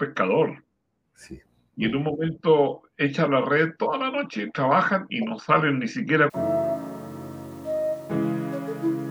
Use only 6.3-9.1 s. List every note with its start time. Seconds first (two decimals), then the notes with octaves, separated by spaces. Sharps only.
6.34 F#2 C#3 E3 A3 D#4 E5
7.65 D#5
8.10 C#3 E3 G#3
8.52 C#5
8.67 A4
8.82 E4